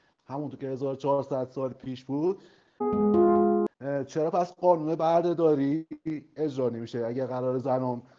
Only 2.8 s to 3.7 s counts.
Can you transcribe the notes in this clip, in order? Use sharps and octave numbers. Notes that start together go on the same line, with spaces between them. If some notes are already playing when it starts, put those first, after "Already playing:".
Already playing: B3 G#4
G#3
F4
F4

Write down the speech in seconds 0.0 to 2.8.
همونطور که 1400 سال پیش بود